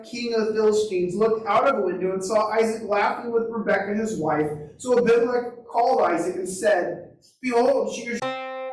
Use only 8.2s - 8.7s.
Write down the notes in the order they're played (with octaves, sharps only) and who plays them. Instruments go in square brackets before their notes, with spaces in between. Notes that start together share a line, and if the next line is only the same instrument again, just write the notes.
[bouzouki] C4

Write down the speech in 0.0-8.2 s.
king of the Philistines, looked out of a window and saw Isaac laughing with Rebekah his wife. So Abimelech called Isaac and said, Behold, she is